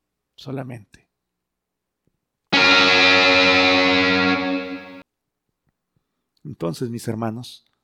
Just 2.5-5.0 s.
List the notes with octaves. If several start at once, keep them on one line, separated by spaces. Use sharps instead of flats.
C#4 A#4